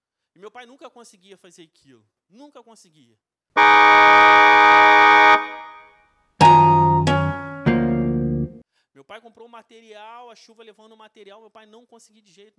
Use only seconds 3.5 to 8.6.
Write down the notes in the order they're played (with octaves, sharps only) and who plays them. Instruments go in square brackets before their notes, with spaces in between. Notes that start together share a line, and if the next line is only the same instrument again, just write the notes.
[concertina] D#4 G#4 B4 D#5 C#6 D6
[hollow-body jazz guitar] F#2 D#3 G#5 [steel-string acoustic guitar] F3 A#5
[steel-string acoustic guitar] C#4
[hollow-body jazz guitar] D2 F3 A#3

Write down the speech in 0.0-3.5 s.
E meu pai nunca conseguia fazer aquilo. Nunca conseguia.